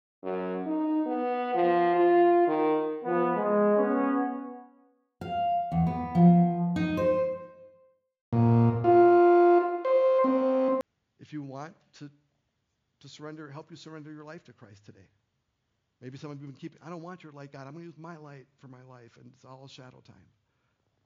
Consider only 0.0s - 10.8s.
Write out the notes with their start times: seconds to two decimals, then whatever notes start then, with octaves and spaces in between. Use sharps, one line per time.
0.23 F#2
0.66 D#4
1.06 B3
1.54 F3
1.95 F4
2.47 D#3
3.04 F3 B3
3.36 G#3
3.77 B3 C#4
5.21 F5
5.72 E2
5.87 B3
6.15 F3
6.76 D#4
6.97 C5
8.33 A#2
8.84 F4
9.85 C5
10.24 C4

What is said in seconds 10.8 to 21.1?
if you want to, to surrender, help you surrender your life to Christ today. Maybe some of you have been keeping, I don't want your light, God. I'm going to use my light for my life, and it's all shadow time.